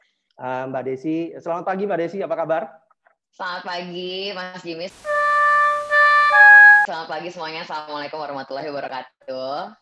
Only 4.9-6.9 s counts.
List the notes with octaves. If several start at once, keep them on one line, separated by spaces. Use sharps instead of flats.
D5
D5
G#5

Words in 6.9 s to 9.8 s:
Selamat pagi semuanya. Assalamualaikum warahmatullahi wabarakatuh.